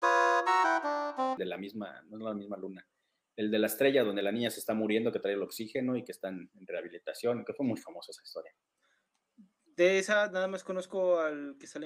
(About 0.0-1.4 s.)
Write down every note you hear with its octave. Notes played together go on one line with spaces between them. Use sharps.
F4 B4 C#5 D#6
F#4 A#5 C#6 E6
E4 F#5 G5
D4
C4